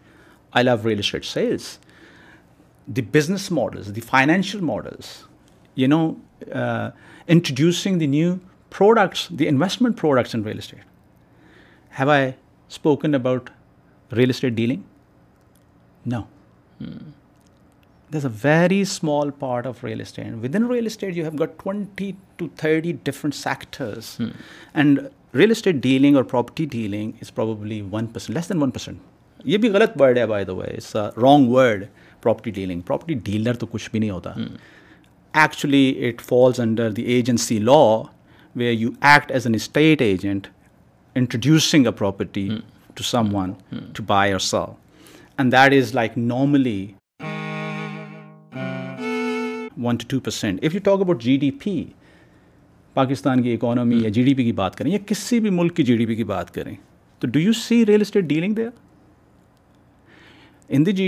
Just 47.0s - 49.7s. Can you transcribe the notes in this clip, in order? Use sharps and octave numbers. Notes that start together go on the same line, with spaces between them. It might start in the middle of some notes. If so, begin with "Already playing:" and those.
D#3 G#3
C3 F#3
B3 A4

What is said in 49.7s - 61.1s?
one to two percent if you talk about G D P Pakistan کی economy یا G D P کی بات کریں یا کسی بھی ملک کی جی D P کی بات کریں تو do you see real estate dealing they in the G